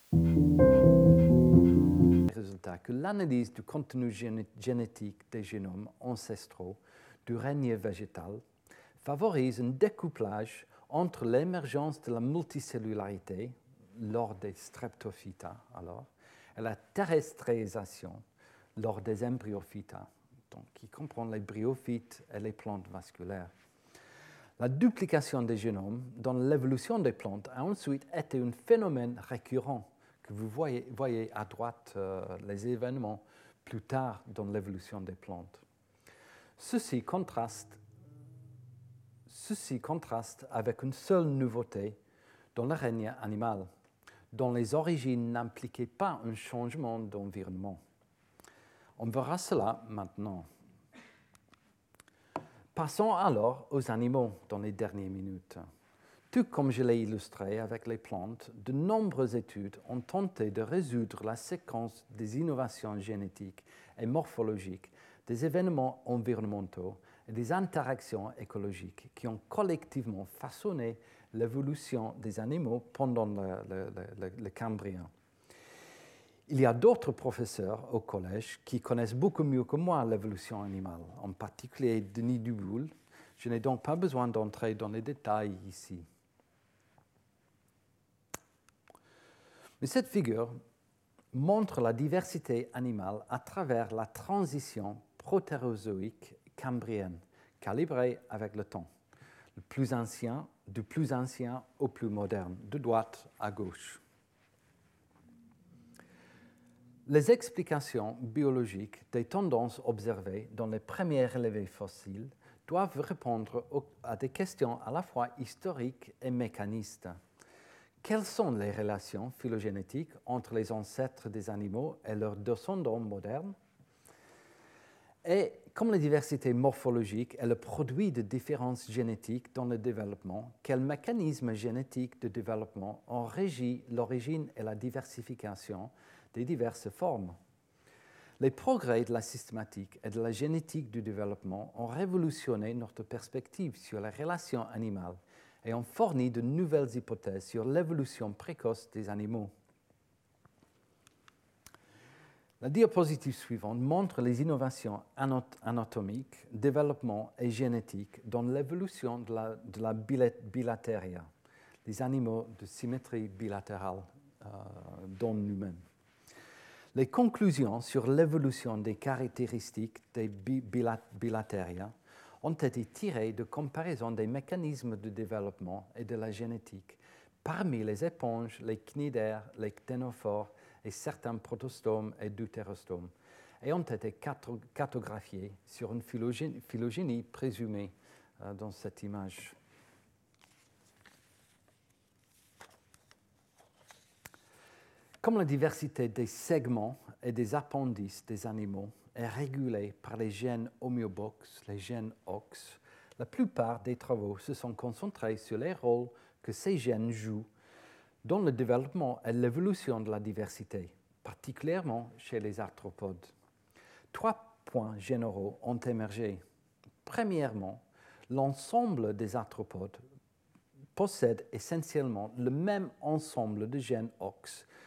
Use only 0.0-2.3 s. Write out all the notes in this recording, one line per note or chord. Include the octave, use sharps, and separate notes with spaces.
E2
D3
C2 C5
C3 E3
E2
B2
F2
D3
F2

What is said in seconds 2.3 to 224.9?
résultats que l'analyse du contenu génétique des génomes ancestraux du règne végétal favorise un découplage entre l'émergence de la multicellularité lors des streptophytes alors, et la terrestrisation lors des embryophytes, donc qui comprend les bryophytes et les plantes vasculaires. La duplication des génomes dans l'évolution des plantes a ensuite été un phénomène récurrent que vous voyez, à droite euh, les événements plus tard dans l'évolution des plantes. Ceci contraste, ceci contraste avec une seule nouveauté dans le règne animal, dont les origines n'impliquaient pas un changement d'environnement. On verra cela maintenant. Passons alors aux animaux dans les dernières minutes. Tout comme je l'ai illustré avec les plantes, de nombreuses études ont tenté de résoudre la séquence des innovations génétiques et morphologiques, des événements environnementaux et des interactions écologiques qui ont collectivement façonné l'évolution des animaux pendant le Cambrien. Il y a d'autres professeurs au collège qui connaissent beaucoup mieux que moi l'évolution animale, en particulier Denis Duboul. Je n'ai donc pas besoin d'entrer dans les détails ici. Mais cette figure montre la diversité animale à travers la transition protérozoïque cambrienne, calibrée avec le temps. Le plus ancien, du plus ancien au plus moderne, de droite à gauche. Les explications biologiques des tendances observées dans les premiers relevés fossiles doivent répondre à des questions à la fois historiques et mécanistes. Quelles sont les relations phylogénétiques entre les ancêtres des animaux et leurs descendants modernes? Et comme la diversité morphologique est le produit de différences génétiques dans le développement, quels mécanismes génétiques de développement ont régi l'origine et la diversification diverses formes Les progrès de la systématique et de la génétique du développement ont révolutionné notre perspective sur les relations animales et ont fourni de nouvelles hypothèses sur l'évolution précoce des animaux. La diapositive suivante montre les innovations anatomiques, développement et génétiques dans l'évolution de la, de bilatéria, les animaux de symétrie bilatérale euh, dans nous-mêmes. Les conclusions sur l'évolution des caractéristiques des bilatéria ont été tirés de comparaisons des mécanismes de développement et de la génétique parmi les éponges, les cnidaires, les cténophores et certains protostomes et deutérostomes et ont été cartographiés sur une phylogénie, présumée euh, dans cette image. Comme la diversité des segments et des appendices des animaux est régulée par les gènes homéobox, les gènes OX, la plupart des travaux se sont concentrés sur les rôles que ces gènes jouent dans le développement et l'évolution de la diversité, particulièrement chez les arthropodes. Trois points généraux ont émergé. Premièrement, l'ensemble des arthropodes possède essentiellement le même ensemble de gènes OX